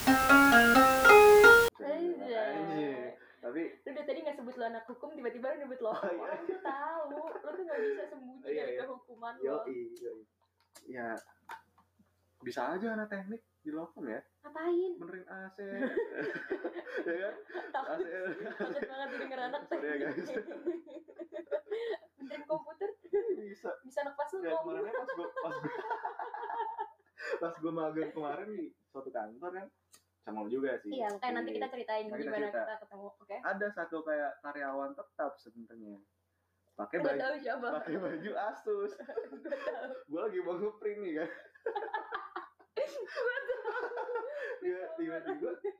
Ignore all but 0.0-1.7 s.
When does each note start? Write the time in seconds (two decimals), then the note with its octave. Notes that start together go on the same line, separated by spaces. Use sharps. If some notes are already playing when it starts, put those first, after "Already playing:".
0.07 C4
0.29 C#4
0.52 A#3
0.75 C4
1.05 A#4
1.09 G#4
1.44 A#4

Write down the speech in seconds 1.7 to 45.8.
Anjay. Anjir. tapi Lu dari tadi gak sebut lu anak hukum, tiba-tiba lu nyebut lo. Oh, iya. Tahu. Lu tuh gak bisa sembunyi Iya, dari iya. kehukuman lo. yoi yoi ya bisa aja anak teknik di firm ya. Ngapain? benerin AC ya kan? AC Takut banget didengar anak Sorry ya, guys. Benerin komputer, bisa. Bisa anak pas ya kemarinnya pas gue pas gue pas gue magang kemarin di suatu kantor kan sama juga sih. Iya, kayak nanti kita ceritain gimana kita ketemu, oke? ada satu kayak karyawan tetap sebenarnya. Pakai baju pakai baju Asus. Gue lagi mau ngeprint nih kan dia tiba-tiba